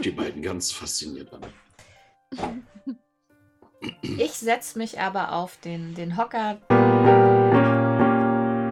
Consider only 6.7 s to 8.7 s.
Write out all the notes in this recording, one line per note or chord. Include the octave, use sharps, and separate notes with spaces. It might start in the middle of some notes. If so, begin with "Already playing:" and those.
Already playing: A#2 G3 B3 G4 A#4
A#2 G3 B3 G4 A#4
A#2 A#3 C#4 G4
A#2 A#3 C#4 G4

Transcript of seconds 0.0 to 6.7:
die beiden ganz fasziniert an. Ich setze mich aber auf den, den Hocker